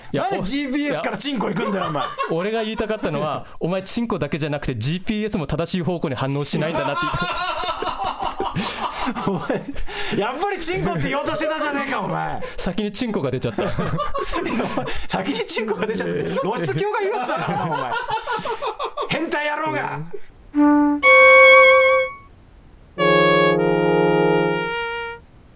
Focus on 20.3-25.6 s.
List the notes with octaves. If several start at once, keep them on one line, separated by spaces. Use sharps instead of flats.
D4
C5 C#6
D#3 F3 G#4 C#5
A#4